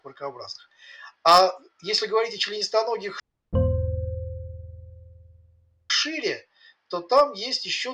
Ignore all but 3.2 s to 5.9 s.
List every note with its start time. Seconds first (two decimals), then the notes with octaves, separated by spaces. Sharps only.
3.53 G#1 E2 G#2 B2 C5